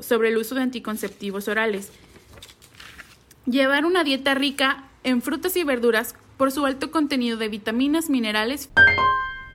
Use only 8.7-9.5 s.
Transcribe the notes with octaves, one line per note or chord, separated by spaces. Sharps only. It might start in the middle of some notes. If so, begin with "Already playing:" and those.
G6
C7
C6